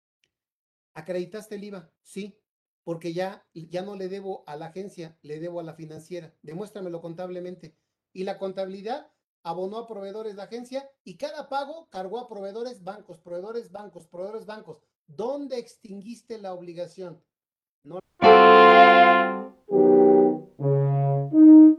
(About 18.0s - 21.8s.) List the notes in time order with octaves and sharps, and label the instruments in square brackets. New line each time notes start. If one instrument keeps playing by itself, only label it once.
[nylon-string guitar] G3 F#4 A4 [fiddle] C4 [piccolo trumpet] F4 [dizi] F5
[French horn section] D#3 F#3 B3 G4
C#3
D#4